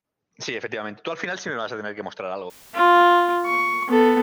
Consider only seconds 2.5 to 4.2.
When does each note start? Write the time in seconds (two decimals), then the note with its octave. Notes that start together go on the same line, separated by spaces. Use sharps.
2.75 F4
3.46 C#6
3.89 B3 A4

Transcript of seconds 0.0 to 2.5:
Sí, efectivamente. Tú al final sí me vas a tener que mostrar algo.